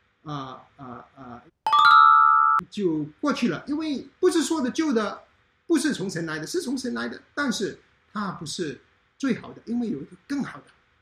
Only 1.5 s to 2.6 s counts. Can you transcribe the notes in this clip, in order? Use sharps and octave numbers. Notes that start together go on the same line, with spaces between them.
A5
D6
D#6
F6
E6